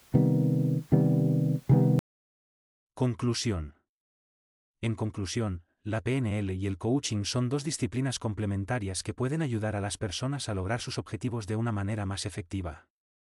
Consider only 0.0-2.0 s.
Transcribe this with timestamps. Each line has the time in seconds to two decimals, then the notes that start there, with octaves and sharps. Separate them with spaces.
0.14 C3 D#3 G3 B3
0.92 C3 D#3 G3 B3
1.69 C3 D#3 G3 B3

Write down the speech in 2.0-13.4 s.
Conclusión. En conclusión, la PNL y el coaching son dos disciplinas complementarias que pueden ayudar a las personas a lograr sus objetivos de una manera más efectiva.